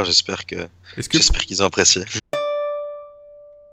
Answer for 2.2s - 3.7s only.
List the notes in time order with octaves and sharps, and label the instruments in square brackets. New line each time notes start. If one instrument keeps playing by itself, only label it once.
[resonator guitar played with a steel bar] D5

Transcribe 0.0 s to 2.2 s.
J'espère que, j'espère qu'ils ont apprécié.